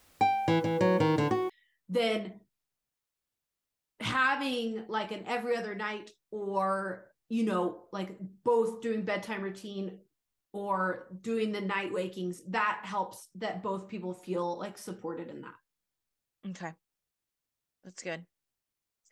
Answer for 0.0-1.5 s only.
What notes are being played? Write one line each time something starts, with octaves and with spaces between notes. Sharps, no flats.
G5
E3
E3
F#3
D#3
D3
F#4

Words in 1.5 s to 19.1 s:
then having like an every other night or you know like both doing bedtime routine or doing the night wakings that helps that both people feel like supported in that Okay. That's good.